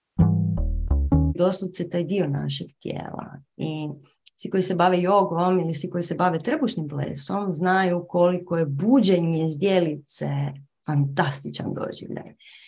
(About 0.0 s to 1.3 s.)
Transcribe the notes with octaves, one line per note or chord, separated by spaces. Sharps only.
G#2 B2 E3 G3
D#1
C#2
D#2 D#3 C#4